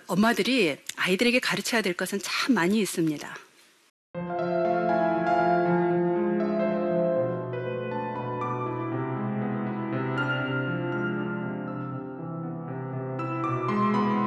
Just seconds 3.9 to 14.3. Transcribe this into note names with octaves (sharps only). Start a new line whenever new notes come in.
F3 C5
F5
F3 E5
A3 F5
E4 G#5
F3
F5
F3
F3
F3
G#3
D4 E5
C5
F3
C5
F3
C5
B2 C5
B2
B4
A3
D4 A5
B2 B5
B2 D6
E4
C3
G#3
B3
E4
C3
D4 F6
C3
F3
G#3 F6
D4
C3
C3 E6
C3
E3
B3
C3
C3
E4 E6
B2 D6
G#3 C6
B3 B5